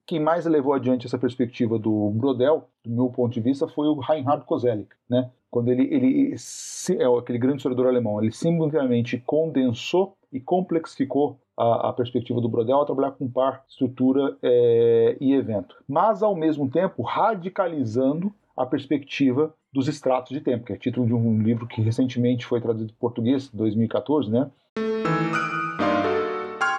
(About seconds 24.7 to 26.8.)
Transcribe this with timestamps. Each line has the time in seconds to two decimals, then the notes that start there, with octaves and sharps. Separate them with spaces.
24.76 A3
25.05 D#3 E3 E6
25.33 D#6 F6 F#6 D7
25.79 G2 A#3 D#4 D5 F5 C6
26.04 F#4 A4
26.61 G5 C6 C#6 F6 G#6